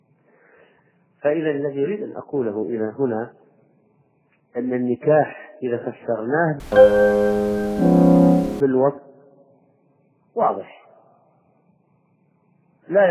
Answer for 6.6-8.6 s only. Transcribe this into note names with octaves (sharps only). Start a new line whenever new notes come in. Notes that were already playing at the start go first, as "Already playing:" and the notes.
G#2 G5
F3 B3 C#4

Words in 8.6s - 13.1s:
بالوضع واضح. لا